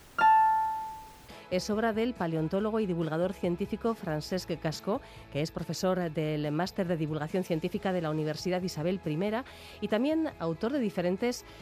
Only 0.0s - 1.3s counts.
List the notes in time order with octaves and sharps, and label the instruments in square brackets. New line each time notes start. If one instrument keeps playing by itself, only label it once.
[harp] A5 F6